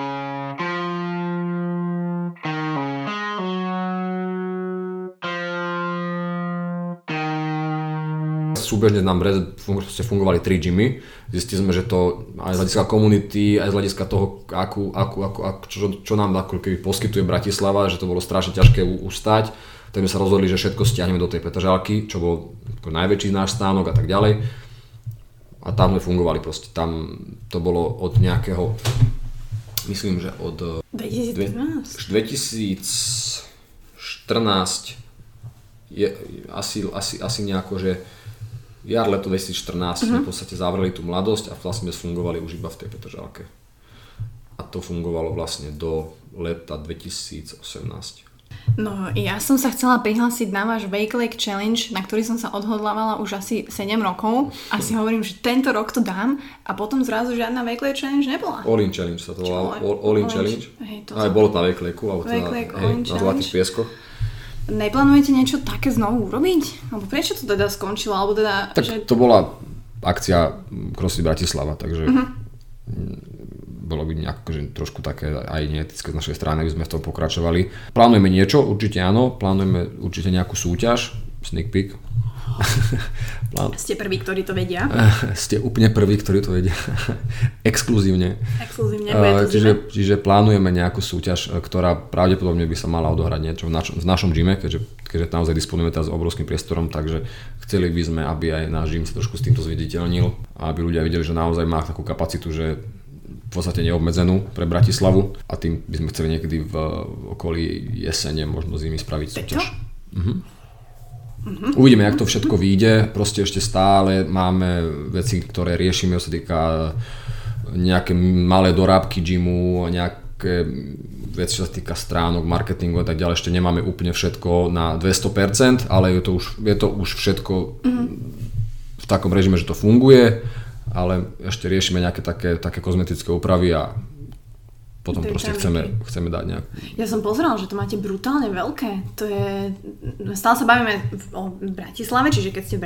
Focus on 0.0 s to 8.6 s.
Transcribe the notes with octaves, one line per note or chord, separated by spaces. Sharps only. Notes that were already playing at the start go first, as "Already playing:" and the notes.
Already playing: C#3
F3
D#3
C#3
G#3
F#3
F3
D#3